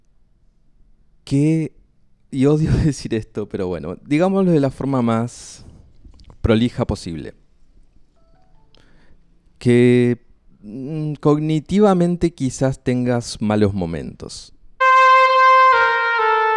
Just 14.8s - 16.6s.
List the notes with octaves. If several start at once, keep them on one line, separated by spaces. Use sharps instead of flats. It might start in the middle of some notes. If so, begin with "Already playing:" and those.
Already playing: C5
C5
A#4
A4